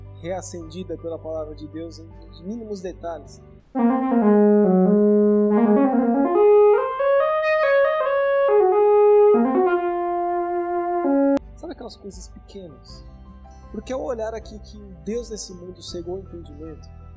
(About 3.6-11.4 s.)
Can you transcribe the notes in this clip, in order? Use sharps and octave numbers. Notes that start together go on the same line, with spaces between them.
C4
A#3
C4
C4
A#3
G#3
F#3
G#3
G#3
A#3
G#3
C#4
C4
A#3
C4
A#3
C#4
F4
G#4
A#4
C5
C#5
D#5
D#5
D#5
C#5
D#5
C5
C#5
G#4
F#4
G#4
A#3
C4
F#4
F4
F4
C#4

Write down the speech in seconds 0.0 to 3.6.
reacendida pela palavra de Deus nos mínimos detalhes.